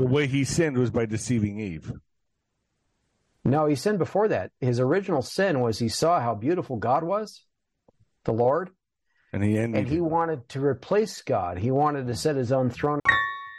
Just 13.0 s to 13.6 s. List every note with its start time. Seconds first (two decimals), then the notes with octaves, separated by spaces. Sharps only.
13.05 C#6
13.09 A#6
13.12 A6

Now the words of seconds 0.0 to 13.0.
The way he sinned was by deceiving Eve. No, he sinned before that. His original sin was he saw how beautiful God was, the Lord, And he ended. and he wanted to replace God. He wanted to set his own throne